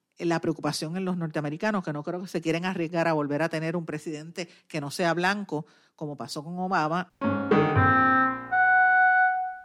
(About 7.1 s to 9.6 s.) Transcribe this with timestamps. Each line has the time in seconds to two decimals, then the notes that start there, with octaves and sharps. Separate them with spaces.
7.21 G#2 C#4
7.51 D3 D#3 G#3
7.76 A#1 C4
8.52 F#5